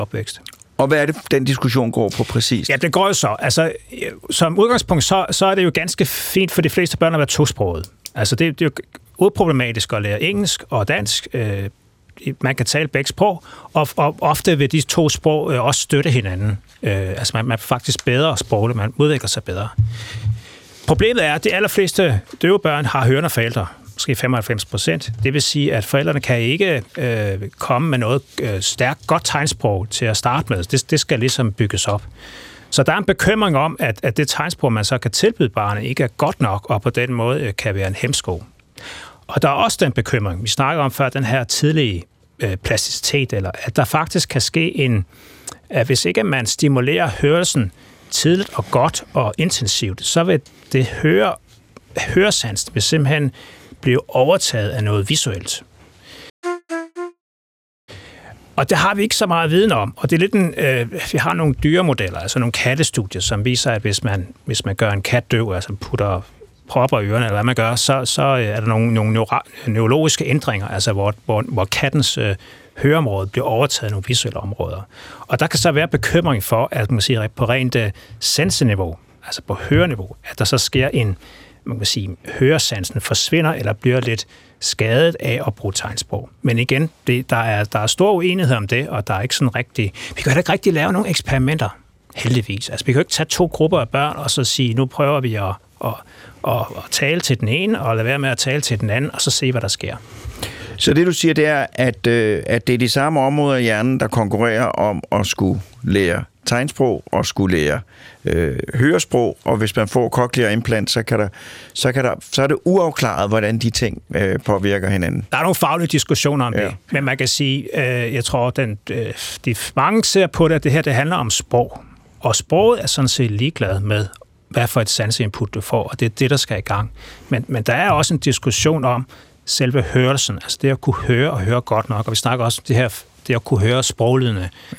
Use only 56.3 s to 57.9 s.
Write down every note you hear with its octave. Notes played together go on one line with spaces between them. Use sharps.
F4
E4
F4